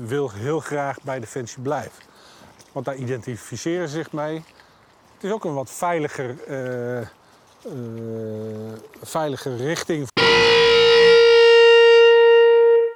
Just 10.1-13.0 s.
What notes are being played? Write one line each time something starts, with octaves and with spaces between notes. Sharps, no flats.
A#4 B5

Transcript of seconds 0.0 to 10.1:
wil heel graag bij Defensie blijven. Want daar identificeren ze zich mee. Het is ook een wat veiliger, uh, uh, veiliger richting